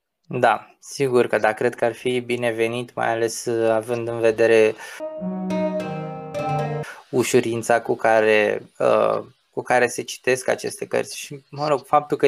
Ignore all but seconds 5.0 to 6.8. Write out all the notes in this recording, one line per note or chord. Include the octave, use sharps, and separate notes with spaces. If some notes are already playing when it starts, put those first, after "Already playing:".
Already playing: D#4
F#3
D#4
D#3 C4
D4
D3 C4
C4
A#3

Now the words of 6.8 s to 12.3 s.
ușurința cu care, uh, cu care se citesc aceste cărți și, mă rog, faptul că